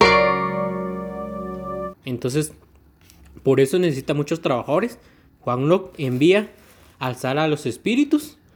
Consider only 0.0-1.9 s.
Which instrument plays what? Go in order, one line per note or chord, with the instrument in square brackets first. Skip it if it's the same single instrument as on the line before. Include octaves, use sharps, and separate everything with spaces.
[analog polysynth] C#2 F#3 D5 [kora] A#4 [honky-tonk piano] C#6 C7 D7